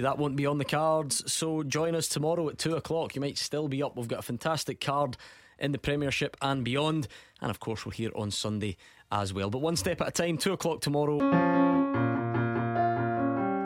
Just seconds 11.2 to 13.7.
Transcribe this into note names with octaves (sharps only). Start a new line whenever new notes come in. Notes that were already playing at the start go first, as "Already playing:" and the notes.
Already playing: C#4
F3
C#4
C#4
A#2
A#2
A#2
A#2
F4
A#2
C#4
G3